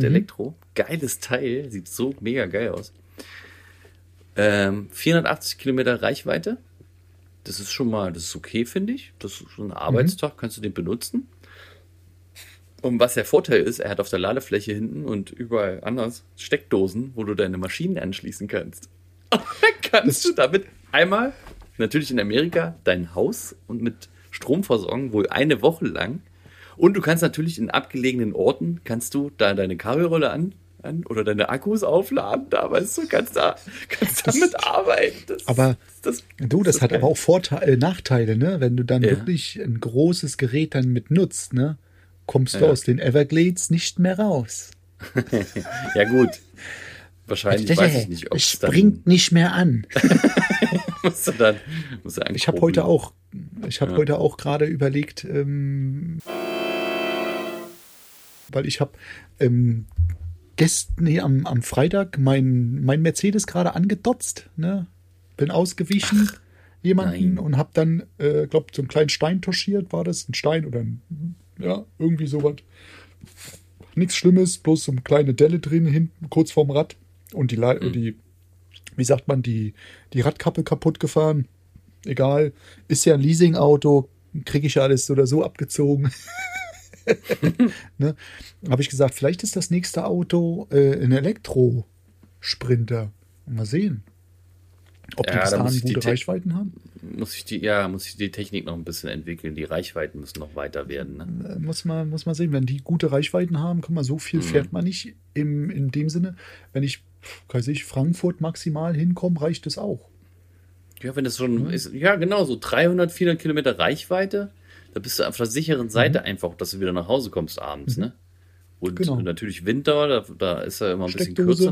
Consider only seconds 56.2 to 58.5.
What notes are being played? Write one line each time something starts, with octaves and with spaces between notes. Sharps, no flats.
A2 C#3 F3 F#3 D#5 E5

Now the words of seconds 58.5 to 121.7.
weil ich habe ähm, gestern, nee, am, am Freitag mein, mein Mercedes gerade angedotzt, ne? Bin ausgewichen jemanden nein. und habe dann, äh, glaube so einen kleinen Stein touchiert, war das ein Stein oder ein, ja irgendwie sowas. Nichts Schlimmes, bloß so eine kleine Delle drin hinten kurz vorm Rad und die, Mhm. die wie sagt man, die, die Radkappe kaputt gefahren. Egal, ist ja ein Leasingauto, kriege ich ja alles so oder so abgezogen. ne? Habe ich gesagt, vielleicht ist das nächste Auto äh, ein Elektro-Sprinter. Mal sehen, ob die Ja, bis da muss dahin die gute Te- Reichweiten haben. Muss ich die, ja, muss ich die Technik noch ein bisschen entwickeln. Die Reichweiten müssen noch weiter werden. Ne? Äh, Muss man, muss man sehen, wenn die gute Reichweiten haben, kann man so Mhm. viel fährt man nicht. Im, in dem Sinne, wenn ich, weiß ich, Frankfurt maximal hinkomme, reicht es auch. Ja, wenn das schon ist, ja, genau, so 300, 400 Kilometer Reichweite, da bist du auf der sicheren Seite einfach, dass du wieder nach Hause kommst abends, ne? Und Genau. natürlich Winter, da, da ist ja immer ein bisschen kürzer